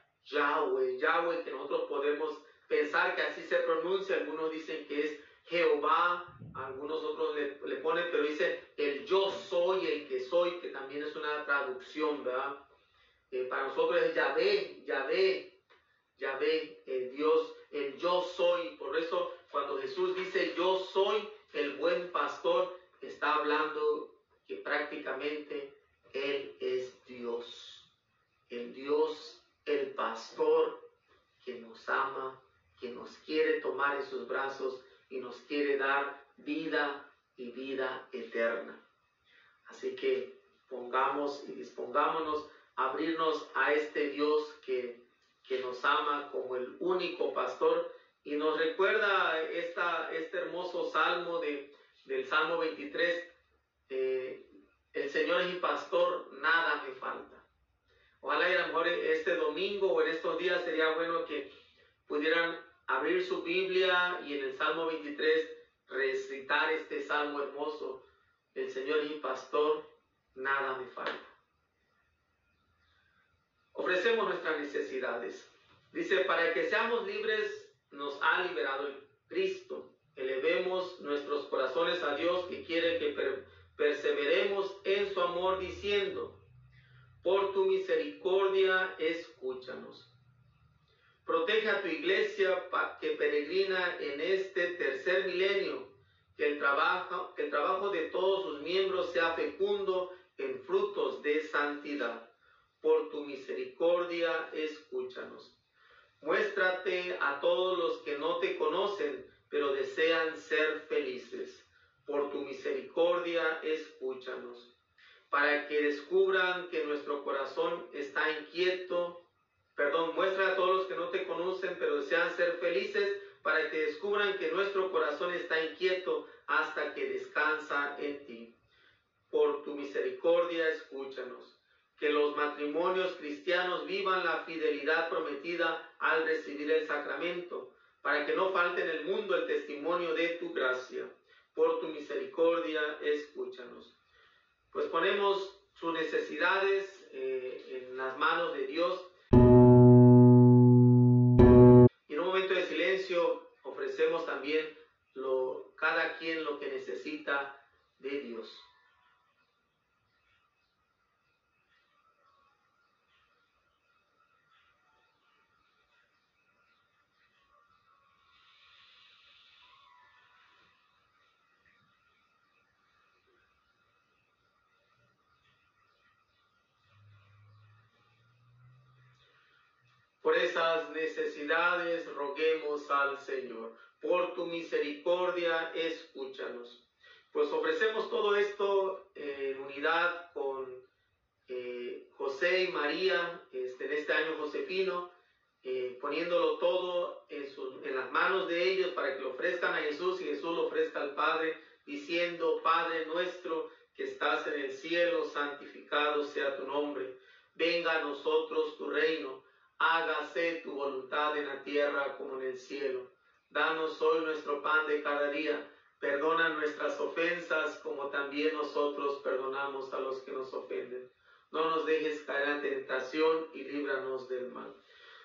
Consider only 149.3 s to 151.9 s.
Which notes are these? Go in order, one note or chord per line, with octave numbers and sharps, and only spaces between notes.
B2
B2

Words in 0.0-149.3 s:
Yahweh, Yahweh que nosotros podemos pensar que así se pronuncia, algunos dicen que es Jehová, algunos otros le, le ponen, pero dice el yo soy, el que soy, que también es una traducción, ¿verdad? para nosotros es Yahvé, Yahvé, Yahvé, el Dios, el yo soy. Por eso cuando Jesús dice yo soy el buen pastor, está hablando que prácticamente Él es Dios. El Dios, el pastor que nos ama que nos quiere tomar en sus brazos y nos quiere dar vida y vida eterna. Así que pongamos y dispongámonos a abrirnos a este Dios que, que nos ama como el único pastor y nos recuerda esta, este hermoso salmo de, del Salmo 23. Eh, el Señor es mi pastor, nada me falta. Ojalá y a lo mejor este domingo o en estos días sería bueno que pudieran abrir su Biblia y en el Salmo 23 recitar este salmo hermoso. El Señor es mi pastor, nada me falta. Ofrecemos nuestras necesidades. Dice, para que seamos libres nos ha liberado Cristo. Elevemos nuestros corazones a Dios que quiere que perseveremos en su amor diciendo, por tu misericordia escúchanos. Protege a tu iglesia que peregrina en este tercer milenio, que el trabajo, que el trabajo de todos sus miembros sea fecundo en frutos de santidad. Por tu misericordia escúchanos. Muéstrate a todos los que no te conocen, pero desean ser felices. Por tu misericordia, escúchanos, para que descubran que nuestro corazón está inquieto. Perdón, muestra a todos los que no te conocen, pero desean ser felices, para que descubran que nuestro corazón está inquieto hasta que descansa en ti. Por tu misericordia, escúchanos que los matrimonios cristianos vivan la fidelidad prometida al recibir el sacramento, para que no falte en el mundo el testimonio de tu gracia. Por tu misericordia, escúchanos. Pues ponemos sus necesidades eh, en las manos de Dios